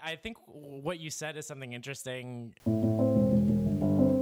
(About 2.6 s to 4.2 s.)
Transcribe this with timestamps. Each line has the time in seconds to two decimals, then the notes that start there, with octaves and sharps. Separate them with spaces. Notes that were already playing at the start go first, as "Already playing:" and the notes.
2.66 A2
2.83 A2
2.99 C4
3.15 E1
3.31 E1
3.48 E1
3.66 G1
3.81 G1
3.98 C4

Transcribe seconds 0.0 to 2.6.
I think what you said is something interesting